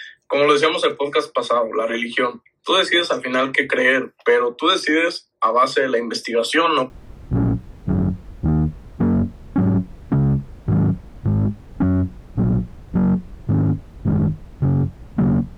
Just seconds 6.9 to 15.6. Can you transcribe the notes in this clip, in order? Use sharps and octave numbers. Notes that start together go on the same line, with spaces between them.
A#1 A#2 F#3 C#4
G#1 F#2 F#3 C#4
D#2 D#3 A#3
F#2 F#3 A#3 C#4
G#2 F#3 C#4
C#2 C#3 G#3 C#4
G#2 D#3 F#3 C#4
G#1 G#2 G#3
F#2 F#3 C#4
A#1 A#2 F#3
F#1 F#2 F#3 A#3
G#2 D#3 A#3 C#4
G#1 F#2 D#3 G#3
F#1 F#2 C#3
D#2 C#3 F#3 A#3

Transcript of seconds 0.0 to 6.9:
como lo decíamos el podcast pasado, la religión. Tú decides al final qué creer, pero tú decides a base de la investigación, no